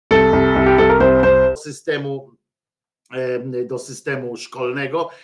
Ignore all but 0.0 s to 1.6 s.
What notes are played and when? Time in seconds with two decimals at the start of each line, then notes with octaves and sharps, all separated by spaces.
0.11 C2 A4
0.33 C2
0.56 C2
0.66 G4
0.78 C2 A4
0.89 A#4
1.00 C2 C5
1.23 C2 C5